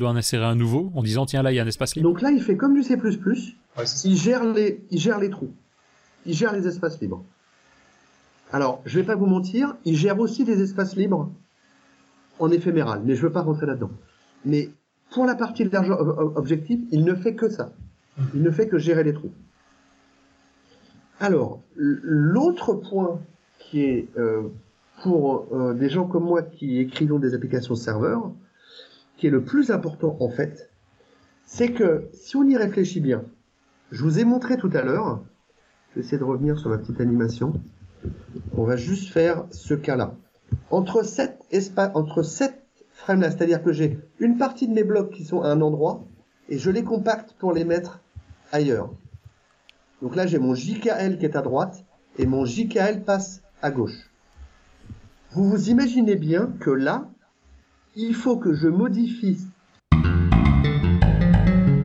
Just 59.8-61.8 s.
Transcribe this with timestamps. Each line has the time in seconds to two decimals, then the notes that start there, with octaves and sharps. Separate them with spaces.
59.92 D#2
60.04 F2
60.31 A1
60.45 C#2
60.64 D3
60.83 F2
61.01 G#1
61.21 F3
61.33 G#1
61.47 F#3
61.67 C#3